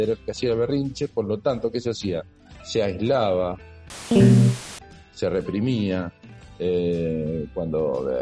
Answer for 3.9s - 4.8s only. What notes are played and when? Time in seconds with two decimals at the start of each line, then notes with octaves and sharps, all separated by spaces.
4.11 A#3
4.16 G3
4.20 B2